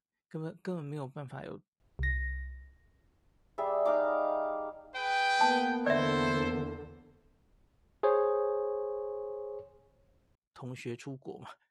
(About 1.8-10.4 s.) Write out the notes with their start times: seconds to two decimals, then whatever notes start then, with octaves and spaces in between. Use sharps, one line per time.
1.99 C2 A#6
3.58 G3 G#4 D5 E5
3.85 D#4 F5 A#5 D6
4.95 G#4 B4 G5
5.41 A#3 B3 A5
5.86 E2 D3 E4 A4 C5 D5 E5
8.03 G#4 C5 C#5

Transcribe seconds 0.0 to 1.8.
根本根本没有办法有